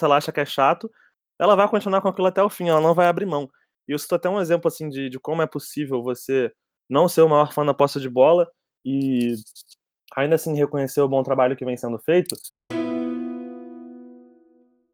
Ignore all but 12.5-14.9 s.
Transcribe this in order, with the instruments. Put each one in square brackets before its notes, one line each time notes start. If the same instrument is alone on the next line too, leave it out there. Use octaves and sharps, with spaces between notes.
[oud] B3 E4 F4